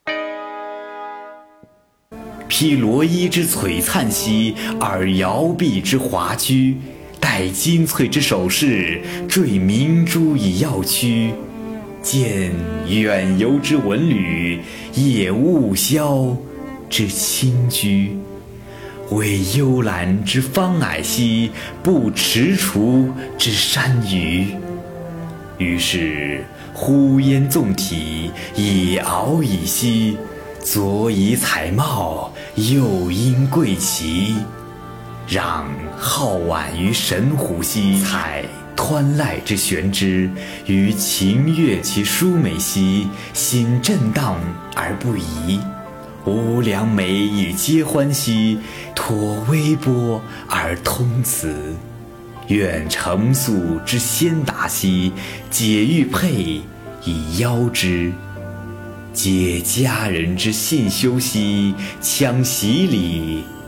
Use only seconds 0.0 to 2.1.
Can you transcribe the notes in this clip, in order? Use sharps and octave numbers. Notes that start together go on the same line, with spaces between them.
G#3 B3 D#4 G#4 D5 D#5